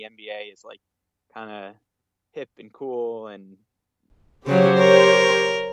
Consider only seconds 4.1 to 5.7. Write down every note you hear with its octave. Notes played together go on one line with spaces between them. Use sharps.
C#3 F#3 G4 C5 C#5
A#4